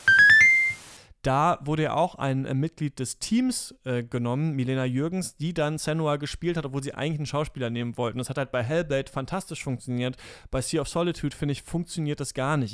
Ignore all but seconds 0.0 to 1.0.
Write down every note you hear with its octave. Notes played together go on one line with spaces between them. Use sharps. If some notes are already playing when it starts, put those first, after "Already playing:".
G6
G#6
A6
C7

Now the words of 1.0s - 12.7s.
Da wurde ja auch ein äh, Mitglied des Teams äh, genommen, Milena Jürgens, die dann Senua gespielt hat, obwohl sie eigentlich einen Schauspieler nehmen wollten. Das hat halt bei Hellblade fantastisch funktioniert. Bei Sea of Solitude, finde ich, funktioniert das gar nicht.